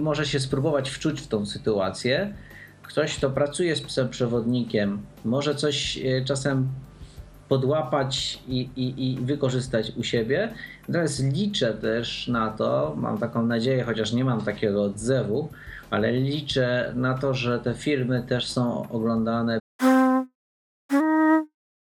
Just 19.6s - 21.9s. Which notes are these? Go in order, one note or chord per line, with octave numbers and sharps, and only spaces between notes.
C4
C#4
D#4